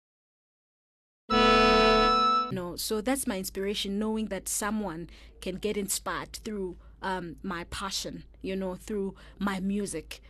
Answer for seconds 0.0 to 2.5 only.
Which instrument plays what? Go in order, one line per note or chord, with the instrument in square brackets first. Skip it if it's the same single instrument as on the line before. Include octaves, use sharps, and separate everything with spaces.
[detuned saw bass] D1 [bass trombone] A3 [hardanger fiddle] B3 [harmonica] E6